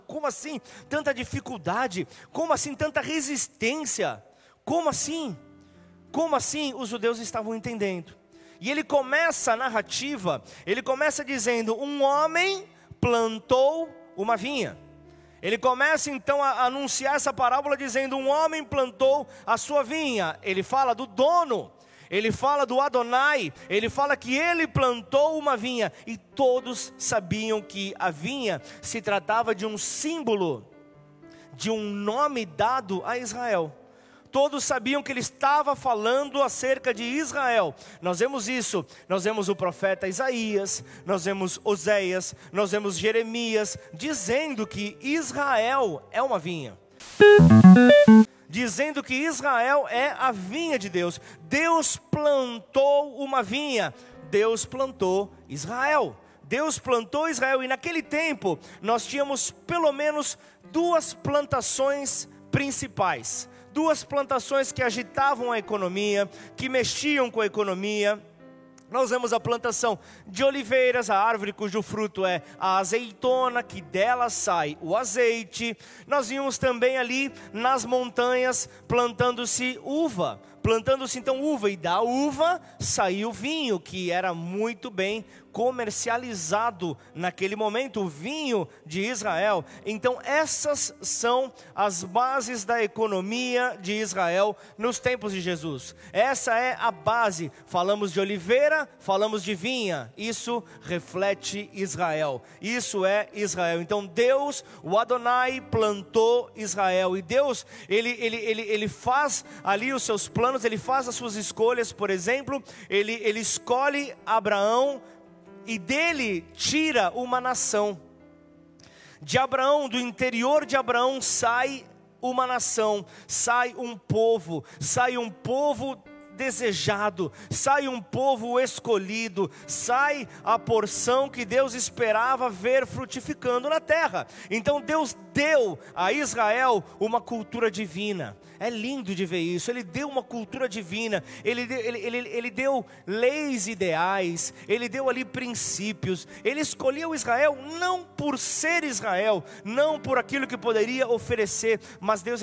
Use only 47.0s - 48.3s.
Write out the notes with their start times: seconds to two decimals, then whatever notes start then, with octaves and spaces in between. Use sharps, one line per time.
47.21 G#4
47.39 E2
47.50 A2
47.64 F#3
47.76 B3
47.89 D5
48.08 A3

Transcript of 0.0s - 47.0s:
Como assim tanta dificuldade? Como assim tanta resistência? Como assim? Como assim os judeus estavam entendendo? E ele começa a narrativa, ele começa dizendo: Um homem plantou uma vinha. Ele começa então a anunciar essa parábola dizendo: Um homem plantou a sua vinha. Ele fala do dono. ele fala do Adonai, ele fala que ele plantou uma vinha e todos sabiam que a vinha se tratava de um símbolo, de um nome dado a Israel. Todos sabiam que ele estava falando acerca de Israel. Nós vemos isso, nós vemos o profeta Isaías, nós vemos Oséias, nós vemos Jeremias dizendo que Israel é uma vinha